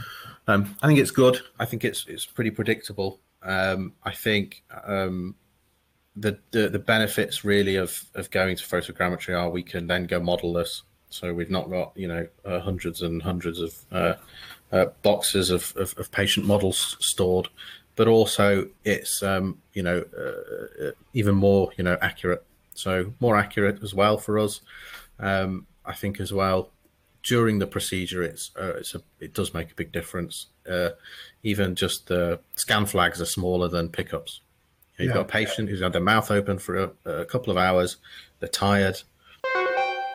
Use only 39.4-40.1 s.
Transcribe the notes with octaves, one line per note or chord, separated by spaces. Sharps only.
C5
F#4
C5
G5